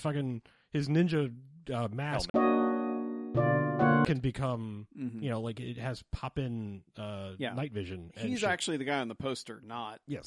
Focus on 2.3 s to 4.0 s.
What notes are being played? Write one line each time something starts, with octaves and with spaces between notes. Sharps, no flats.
A#3 D4 F#4 C#5 D#5
B2 D3 F4 D5
D3 A#3 F4 C#5 F#5